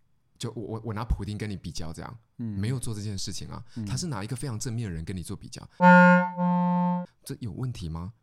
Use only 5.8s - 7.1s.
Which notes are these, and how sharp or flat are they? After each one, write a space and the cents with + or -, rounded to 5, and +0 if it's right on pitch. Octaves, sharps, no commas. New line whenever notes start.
F3 +40
F3 +30